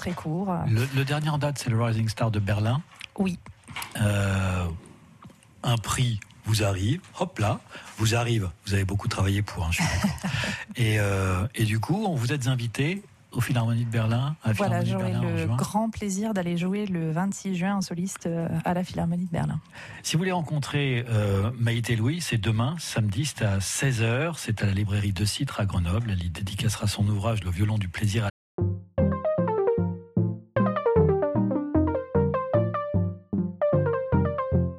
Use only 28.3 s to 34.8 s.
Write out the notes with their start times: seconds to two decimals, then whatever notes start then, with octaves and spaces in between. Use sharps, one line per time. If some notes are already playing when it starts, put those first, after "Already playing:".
28.58 G2 F3
28.98 F2 D#3 G3 C5
29.12 C5
29.25 D#5
29.38 A2 F3 C5
29.48 A4
29.58 G4
29.67 A#4
29.78 G2 F3
30.17 A2 F3
30.56 A#2 G3 C5
30.66 D#5
30.76 D5
30.86 A#4
30.96 F2 D#3 G3 A4
31.09 G4
31.22 D4
31.35 A#2 G3 D#4
31.51 C4
31.55 D4
31.75 F2 C3 F3 D#4
31.87 A#4
31.95 C5
32.15 F2 D3 G3 A#4
32.34 C5
32.53 A2 F3 D5
32.74 D5
32.94 G2 F3
33.33 G2
33.38 F3
33.62 D5
33.73 G2 D3 F3 C5
33.86 A#4
33.93 C5
34.12 F2 C3 D#3 G3 A#4
34.25 D5
34.38 C5
34.52 F2 C3 F3